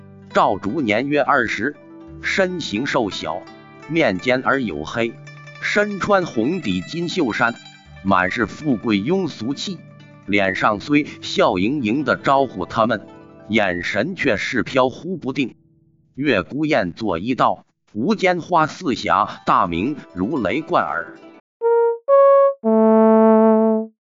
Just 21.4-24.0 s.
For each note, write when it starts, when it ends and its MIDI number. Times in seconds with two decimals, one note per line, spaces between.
21.63 21.93 70
22.09 22.48 73
22.66 23.82 57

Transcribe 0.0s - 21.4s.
赵竹年约二十，身形瘦小，面尖而黝黑，身穿红底金袖衫。满是富贵庸俗气，脸上虽笑盈盈的招呼他们，眼神却是飘忽不定。月孤雁作揖道：“无间花四侠，大名如雷贯耳。